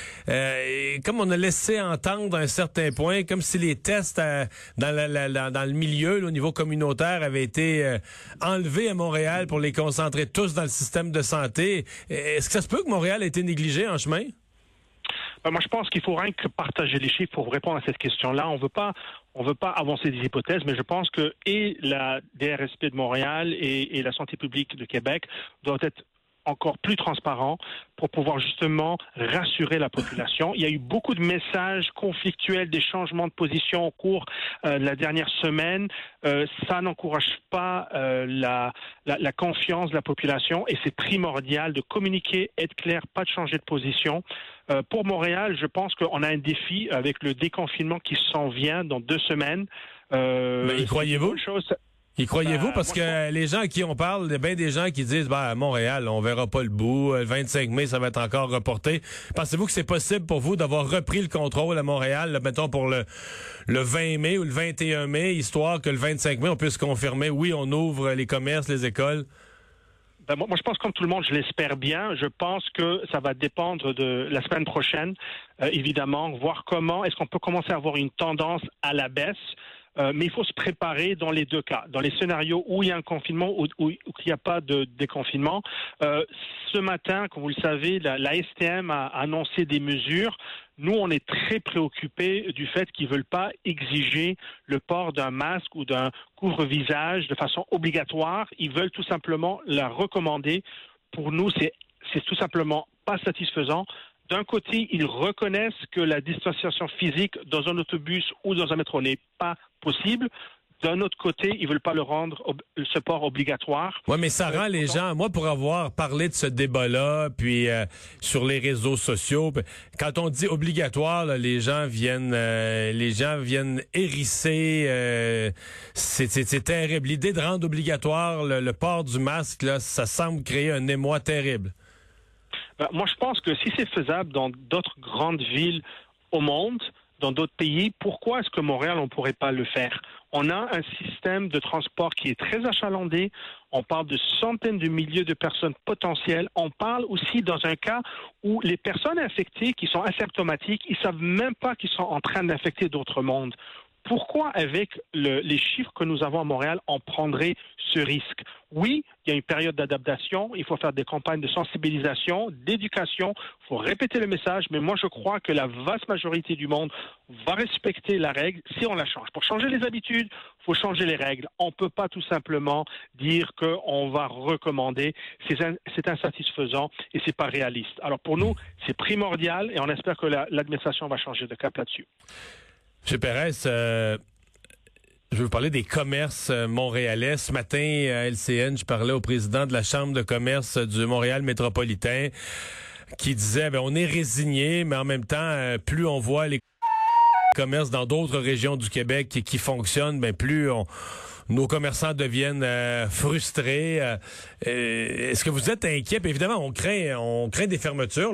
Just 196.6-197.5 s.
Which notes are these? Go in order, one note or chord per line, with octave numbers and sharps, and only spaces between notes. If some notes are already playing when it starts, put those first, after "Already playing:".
A#5
A5
A#5
F#5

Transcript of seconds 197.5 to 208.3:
commerces dans d'autres régions du Québec qui, fonctionnent, ben plus on, nos commerçants deviennent euh, frustrés. Euh, est-ce que vous êtes inquiet? évidemment, on craint, on craint des fermetures.